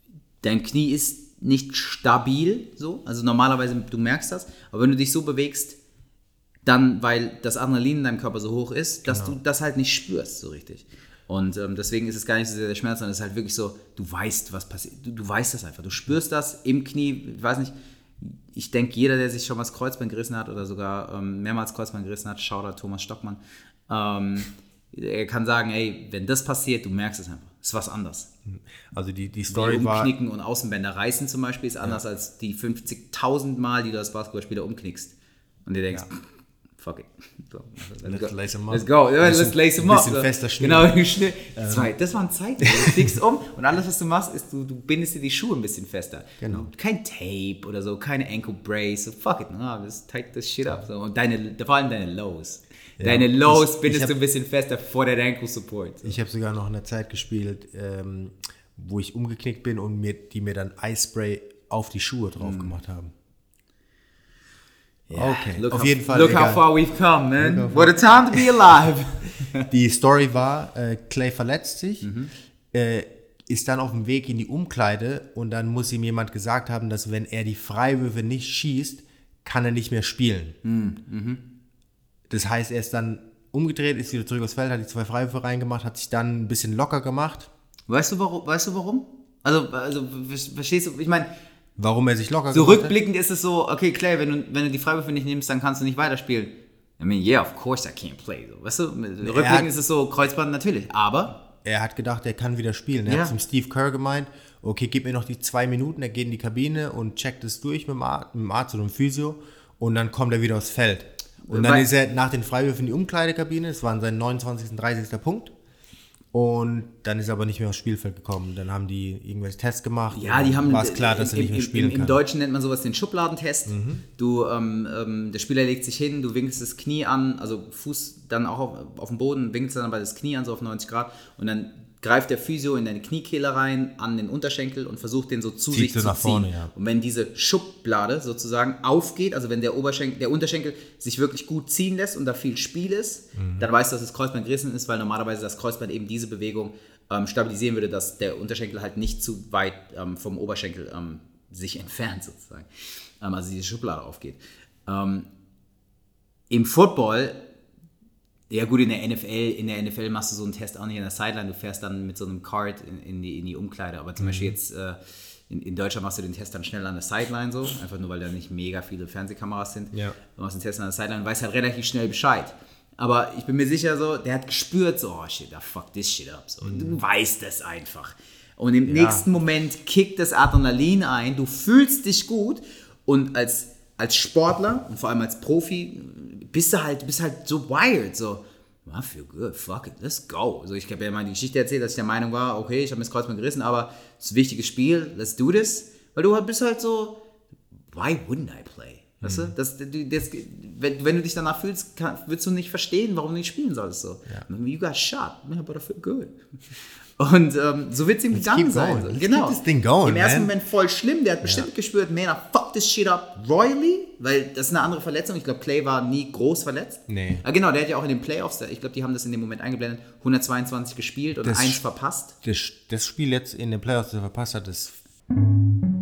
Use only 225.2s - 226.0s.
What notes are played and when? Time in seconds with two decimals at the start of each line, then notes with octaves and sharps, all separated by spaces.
225.30 B3
225.36 G#2 C#4
225.83 F#3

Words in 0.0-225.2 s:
dein Knie ist nicht stabil, so. Also normalerweise, du merkst das, aber wenn du dich so bewegst, dann, weil das Adrenalin in deinem Körper so hoch ist, dass genau. du das halt nicht spürst, so richtig. Und ähm, deswegen ist es gar nicht so sehr der Schmerz, sondern es ist halt wirklich so, du weißt, was passiert. Du, du weißt das einfach. Du spürst das im Knie. Ich weiß nicht, ich denke, jeder, der sich schon mal das Kreuzband gerissen hat oder sogar ähm, mehrmals Kreuzband gerissen hat, schaut da Thomas Stockmann, ähm, er kann sagen, ey, wenn das passiert, du merkst es einfach. Es ist was anders. Also die, die Story Wie Umknicken und Außenbänder reißen zum Beispiel ist anders ja. als die 50.000 Mal, die du als Basketballspieler umknickst. Und dir denkst, ja. Fuck it. So, Let's lace 'em up. Let's go. Ja, Bisschen- let's lace them up. bisschen So. fester Schnitt. Genau, Schnitt. Zwei. Das waren Zeiten. Du fliegst um und alles, was du machst, ist, du, du bindest dir die Schuhe ein bisschen fester. Genau. Kein Tape oder so, keine Ankle Brace. So, fuck it. No, just tight this shit up. So. Und deine, vor allem deine Lows. Deine Lows Ich- bindest ich hab- du ein bisschen fester vor der Ankle Support. So. Ich habe sogar noch eine Zeit gespielt, ähm, wo ich umgeknickt bin und mir, die mir dann Eispray auf die Schuhe drauf Mm. gemacht haben. Okay, Look auf how, jeden Fall. Look egal. how far we've come, man. What a time to be alive. Die Story war, äh, Clay verletzt sich, Mhm. äh, ist dann auf dem Weg in die Umkleide und dann muss ihm jemand gesagt haben, dass wenn er die Freiwürfe nicht schießt, kann er nicht mehr spielen. Mhm, Das heißt, er ist dann umgedreht, ist wieder zurück aufs Feld, hat die zwei Freiwürfe reingemacht, hat sich dann ein bisschen locker gemacht. weißt, du, warum, weißt du warum? Also, also ver- verstehst du? Ich meine, Warum er sich locker so gemacht hat? rückblickend ist es so, okay, Clay, wenn du, wenn du die Freiwürfe nicht nimmst, dann kannst du nicht weiterspielen. I mean, yeah, of course I can't play. So, weißt du? Rückblickend hat- ist es so, Kreuzband natürlich. Aber, Er hat gedacht, er kann wieder spielen. Er Ja. hat zum Steve Kerr gemeint, okay, gib mir noch die zwei Minuten, er geht in die Kabine und checkt es durch mit dem, Ar mit dem Arzt oder dem Physio und dann kommt er wieder aufs Feld. Und dann ist er nach den Freiwürfen in die Umkleidekabine, das waren sein 29. und 30. Punkt. Und dann ist er aber nicht mehr aufs Spielfeld gekommen. Dann haben die irgendwelche Tests gemacht. ja, die haben. War es klar, dass er im, nicht mehr im, spielen im, kann. Mhm. Im Deutschen nennt man sowas den Schubladentest. Du, ähm, ähm, der Spieler legt sich hin, du winkelst das Knie an, also Fuß dann auch auf, auf dem Boden, winkelst dann bei das Knie an, so auf 90 Grad. Und dann greift der Physio in deine Kniekehle rein, an den Unterschenkel und versucht den so zu Zieht sich zu nach ziehen. vorne, ja. Und wenn diese Schublade sozusagen aufgeht, also wenn der, Oberschenkel, der Unterschenkel sich wirklich gut ziehen lässt und da viel Spiel ist, Mhm. dann weißt du, dass das Kreuzband gerissen ist, weil normalerweise das Kreuzband eben diese Bewegung ähm, stabilisieren würde, dass der Unterschenkel halt nicht zu weit ähm, vom Oberschenkel ähm, sich entfernt sozusagen. Ähm, also diese Schublade aufgeht. Ähm, Im Football ja gut, in der NFL, in der NFL machst du so einen Test auch nicht an der Sideline, du fährst dann mit so einem Card in, in, die, in die Umkleide. Aber zum Beispiel jetzt äh, in, in Deutschland machst du den Test dann schnell an der Sideline so, einfach nur weil da nicht mega viele Fernsehkameras sind. Ja. Du machst den Test an der Sideline und weißt halt relativ schnell Bescheid. Aber ich bin mir sicher so, der hat gespürt so, oh shit, I fuck this shit up. So. Du weißt das einfach. Und im nächsten Moment kickt das Adrenalin ein, du fühlst dich gut und als, als Sportler und vor allem als Profi bist du halt, bist halt so wired, so, I feel good, fuck it, let's go. Also ich habe ja mal die Geschichte erzählt, dass ich der Meinung war, okay, ich habe mir das Kreuzband gerissen, aber es ist ein wichtiges Spiel, let's do this. Weil du bist halt so, why wouldn't I play? Weißt du? Das, das, wenn, wenn du dich danach fühlst, kann, willst du nicht verstehen, warum du nicht spielen sollst. So. You got shot, man, but I feel good. Und ähm, so wird es ihm gegangen sein. So. Genau. keep this thing going, Im ersten man. Moment voll schlimm. Der hat bestimmt gespürt, man, I fuck this shit up royally, weil das ist eine andere Verletzung. Ich glaube, Clay war nie groß verletzt. Nee. Ah, genau, der hat ja auch in den Playoffs, ich glaube, die haben das in dem Moment eingeblendet, 122 gespielt und Das- eins verpasst. Das, das Spiel jetzt in den Playoffs, das er verpasst hat, das